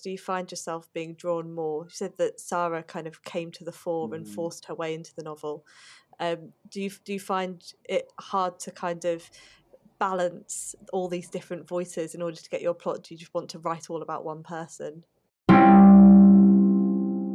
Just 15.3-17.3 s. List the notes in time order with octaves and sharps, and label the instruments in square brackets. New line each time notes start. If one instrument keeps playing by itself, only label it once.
[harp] G3 C4 C#4 E4 F4